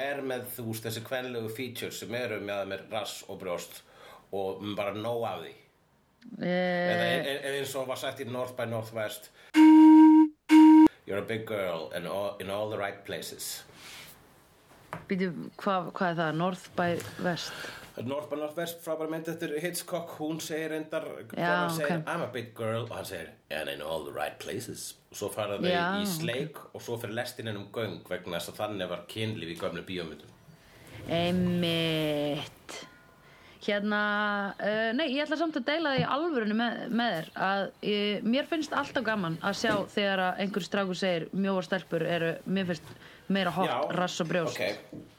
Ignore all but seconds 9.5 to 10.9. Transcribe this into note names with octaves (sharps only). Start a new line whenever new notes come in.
D#4
D#4